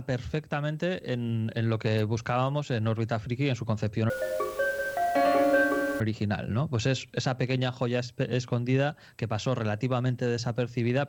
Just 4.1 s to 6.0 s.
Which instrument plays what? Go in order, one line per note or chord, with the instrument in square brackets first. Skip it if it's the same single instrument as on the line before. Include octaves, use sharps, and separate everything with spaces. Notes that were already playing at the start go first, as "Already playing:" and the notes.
Already playing: [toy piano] C5
D#5
G#4
C#5
C#5
F5
[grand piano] C#4 [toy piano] F5
[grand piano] D4
[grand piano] C#4 [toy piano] G#4
[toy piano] C#5
G#4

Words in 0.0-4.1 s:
perfectamente en, lo que buscábamos en Orbita Friki en su concepción